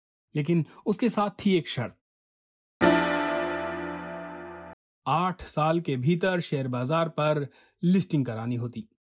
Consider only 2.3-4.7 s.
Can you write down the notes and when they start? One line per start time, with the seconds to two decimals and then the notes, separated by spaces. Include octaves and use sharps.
2.81 E2 F3 D4 E4